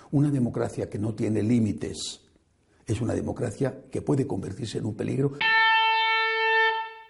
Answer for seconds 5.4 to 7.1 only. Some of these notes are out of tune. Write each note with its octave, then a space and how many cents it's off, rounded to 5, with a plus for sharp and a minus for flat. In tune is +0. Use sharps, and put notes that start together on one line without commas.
A4 +25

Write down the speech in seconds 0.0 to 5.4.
Una democracia que no tiene límites es una democracia que puede convertirse en un peligro